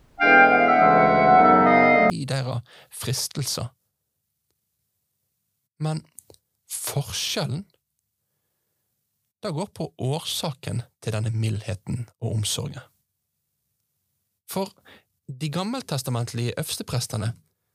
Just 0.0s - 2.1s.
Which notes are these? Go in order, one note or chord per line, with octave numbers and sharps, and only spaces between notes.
A2 E3 G#3 B3 D4 F5 G5
F#5
F5
E5 F#5
D2 C#3 E3 G#3
F#2 C#3 F#3 B3 D#4
D#5 F5
D3 F#3 A3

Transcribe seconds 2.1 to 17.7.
i deres fristelser. Men forskjellen det går på årsaken til denne mildheten og omsorgen. For de gammeltestamentlige øversteprestene